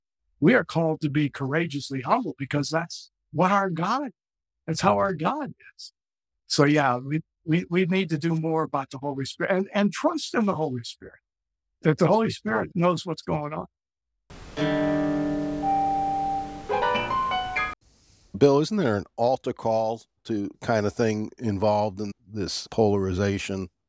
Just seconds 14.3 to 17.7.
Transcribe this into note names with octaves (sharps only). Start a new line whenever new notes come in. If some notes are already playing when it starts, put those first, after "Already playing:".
D3 D#3 G3
G5
G#4 B4 C5 G5 G#5
B4 D5 A#5 B5 F#6
A#1 D7 E7 F#7
C6
F#5
D#6 G#6 C7 D7